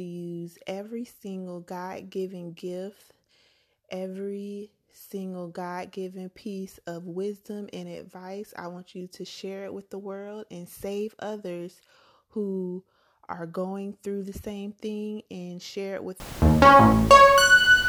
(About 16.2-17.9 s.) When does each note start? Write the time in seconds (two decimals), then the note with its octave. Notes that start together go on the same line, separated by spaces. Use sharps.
16.42 D#2
16.62 C#4
16.79 A1
17.11 C#5
17.38 F#6